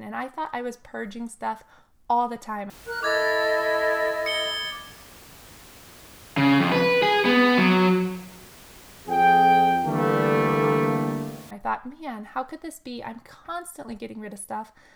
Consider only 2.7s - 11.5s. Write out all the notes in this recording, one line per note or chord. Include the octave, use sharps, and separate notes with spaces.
A#4 F#6
E4 A4 D#5 D6 G#6 A6
D#6 C#7 G7
C#3
F2
B4
G#4
B3
F#3
F2 G#4 G5
D3 E3 G3 A3 A#3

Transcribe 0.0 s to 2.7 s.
And I thought I was purging stuff all the time.